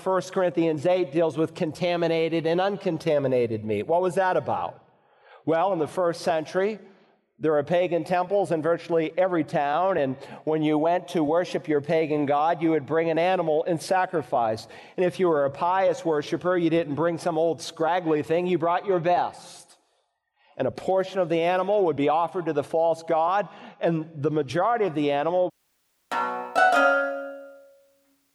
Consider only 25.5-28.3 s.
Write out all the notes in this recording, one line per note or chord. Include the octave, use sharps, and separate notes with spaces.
B2 F#3
E5 F#5
C#4 D#5 F5